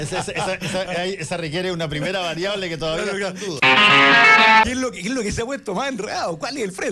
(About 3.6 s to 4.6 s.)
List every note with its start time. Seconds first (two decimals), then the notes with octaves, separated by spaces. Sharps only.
3.63 C3
3.77 G#3
3.90 C#3
4.11 A#3
4.24 A4
4.38 A3